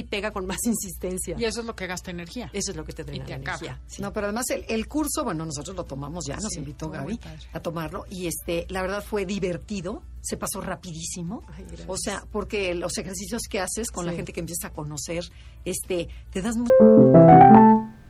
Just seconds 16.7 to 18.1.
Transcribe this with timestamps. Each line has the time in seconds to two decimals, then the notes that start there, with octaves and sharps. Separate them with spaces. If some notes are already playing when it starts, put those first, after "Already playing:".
Already playing: C5
16.80 A3
16.97 C3
17.14 E3 E5
17.28 C3 F#5
17.41 G5
17.49 A3
17.54 A5